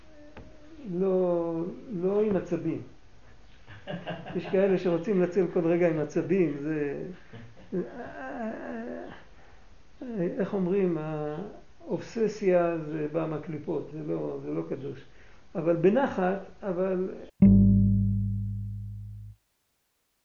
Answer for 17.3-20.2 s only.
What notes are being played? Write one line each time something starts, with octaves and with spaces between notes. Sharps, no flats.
G#1 G3